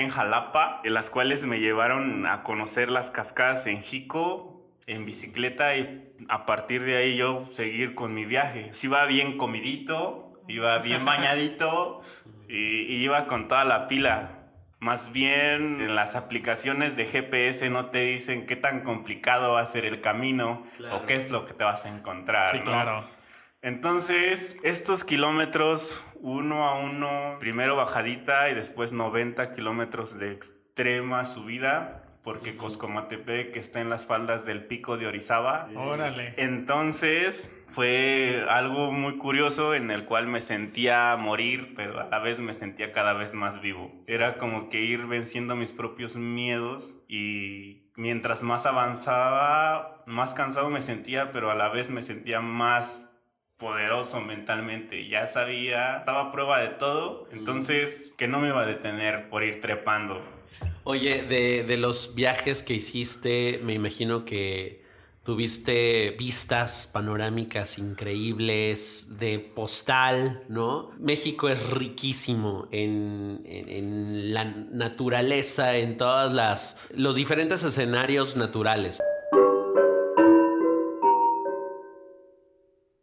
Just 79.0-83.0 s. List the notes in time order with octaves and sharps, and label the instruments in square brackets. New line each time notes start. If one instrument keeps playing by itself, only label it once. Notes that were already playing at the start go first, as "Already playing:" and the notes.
Already playing: [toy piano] D5
D4 G4 B4 C#6
F#4 A#4 C#5
E4 A#4 C#5 B5
F#4 B4
C#4 G4 B4 A#5
F#4 C#5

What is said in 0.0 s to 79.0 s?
en Jalapa, en las cuales me llevaron a conocer las cascadas en Jico, en bicicleta y a partir de ahí yo seguir con mi viaje. Si va bien comidito, iba bien bañadito y, iba con toda la pila. Más bien en las aplicaciones de GPS no te dicen qué tan complicado va a ser el camino o qué es lo que te vas a encontrar. Sí, claro. Entonces, estos kilómetros uno a uno, primero bajadita y después 90 kilómetros de extrema subida, porque Coscomatepec está en las faldas del pico de Orizaba. Órale. Entonces fue algo muy curioso en el cual me sentía morir, pero a la vez me sentía cada vez más vivo. Era como que ir venciendo mis propios miedos y mientras más avanzaba, más cansado me sentía, pero a la vez me sentía más poderoso mentalmente, ya sabía, estaba a prueba de todo, entonces que no me iba a detener por ir trepando. Oye, de, de los viajes que hiciste, me imagino que tuviste vistas panorámicas increíbles de postal, ¿no? México es riquísimo en, en- en la naturaleza, en todas las los diferentes escenarios naturales,